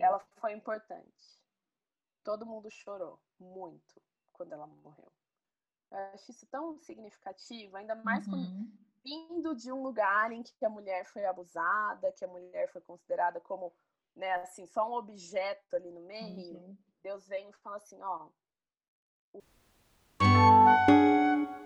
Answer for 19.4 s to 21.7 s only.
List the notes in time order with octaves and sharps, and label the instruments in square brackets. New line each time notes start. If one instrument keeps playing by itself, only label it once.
[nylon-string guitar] G2 B3 [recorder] C#6
[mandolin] A3 A5
[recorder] F#5
[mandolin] C#4 [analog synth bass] D4 [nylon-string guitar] G#4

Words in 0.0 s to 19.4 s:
Ela foi importante. Todo mundo chorou muito quando ela morreu. Eu acho isso tão significativo, ainda mais uhum. vindo de um lugar em que a mulher foi abusada, que a mulher foi considerada como, né, assim, só um objeto ali no meio. Uhum. Deus vem e fala assim, ó, o